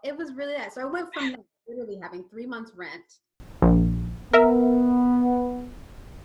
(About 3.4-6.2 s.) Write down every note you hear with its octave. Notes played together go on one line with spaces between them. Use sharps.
A#1
B3 A#4 E5